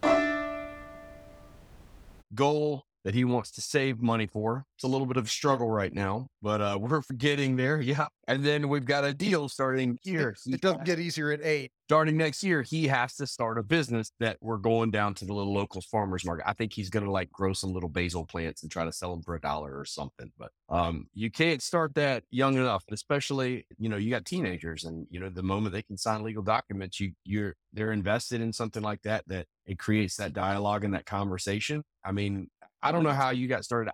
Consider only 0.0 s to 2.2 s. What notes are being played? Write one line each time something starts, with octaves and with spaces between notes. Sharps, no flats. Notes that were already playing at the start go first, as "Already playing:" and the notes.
D4 D5 E5